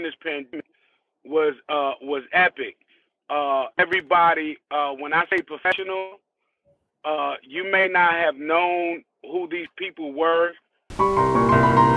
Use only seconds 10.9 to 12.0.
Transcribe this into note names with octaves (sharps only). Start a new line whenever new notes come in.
G3 B5 C#6
C2 A#5 C6
A#2 C#6
C2 C6
B5
C2
A#5 C6